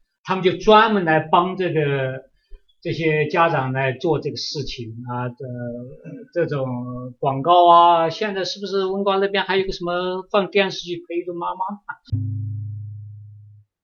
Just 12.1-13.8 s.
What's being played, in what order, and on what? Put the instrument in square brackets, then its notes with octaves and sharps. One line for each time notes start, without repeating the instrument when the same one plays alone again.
[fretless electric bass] G#2 C3 C4